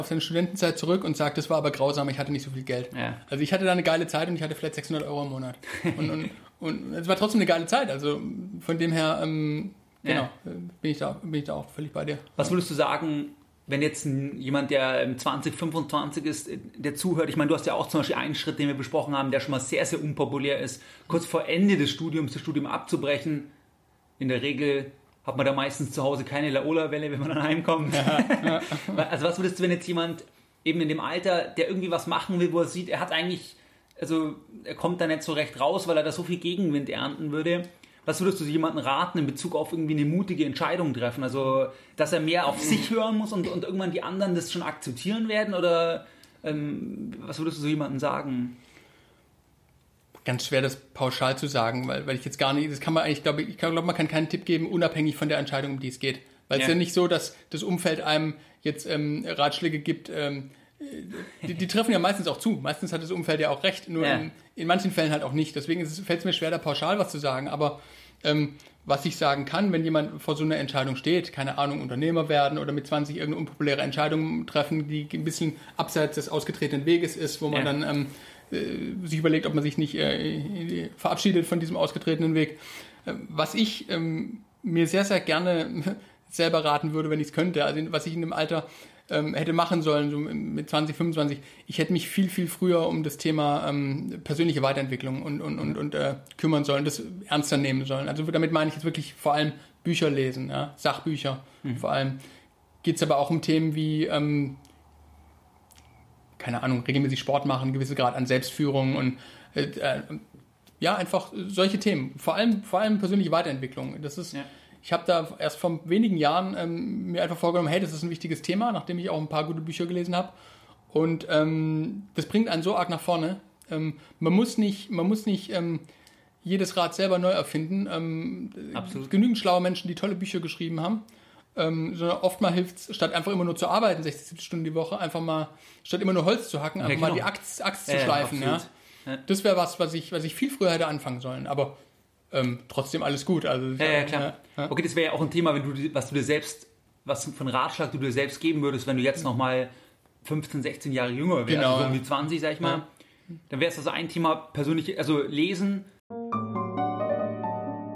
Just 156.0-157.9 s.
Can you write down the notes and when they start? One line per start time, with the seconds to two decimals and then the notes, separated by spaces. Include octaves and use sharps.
156.10 A#3
156.32 A2 D6
156.54 F#3 C6
156.77 D4 F#5
156.99 A#3 D#5
157.09 D5
157.19 A2 D#5
157.43 F#3 A5
157.67 D4